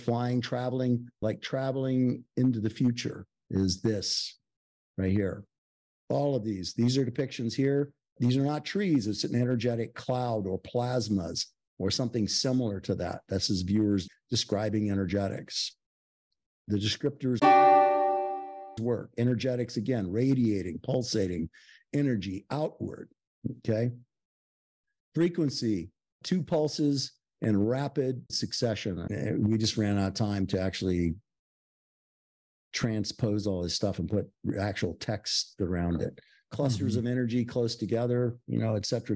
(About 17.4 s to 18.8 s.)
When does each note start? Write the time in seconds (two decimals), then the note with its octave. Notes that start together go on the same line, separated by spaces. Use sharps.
17.42 D4 F#4 G4 G5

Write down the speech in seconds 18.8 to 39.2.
work. Energetics, again, radiating, pulsating energy outward. Okay. Frequency, two pulses in rapid succession. We just ran out of time to actually transpose all this stuff and put actual text around it. Clusters mm-hmm. of energy close together, you know, et cetera,